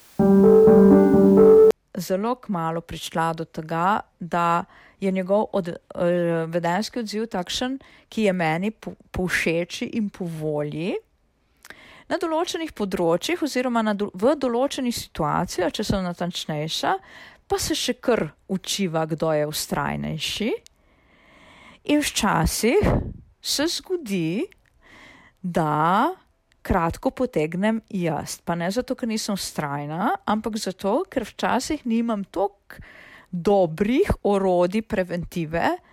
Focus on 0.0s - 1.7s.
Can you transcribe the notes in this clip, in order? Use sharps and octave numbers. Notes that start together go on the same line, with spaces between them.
G3
A4
G3
D4
G3
A4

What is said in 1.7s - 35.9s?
zelo kmalo prišla do tega, da je njegov od, uh, vedenski odziv takšen, ki je meni povšeči po in po volji. Na določenih področjih, oziroma do, v določenih situacijah, če sem natančnejša, pa se še kar učiva, kdo je ustrajnejši. In včasih se zgodi, da kratko potegnem jaz. Pa ne zato, ker nisem strajna, ampak zato, ker včasih nimam toliko dobrih orodij preventive,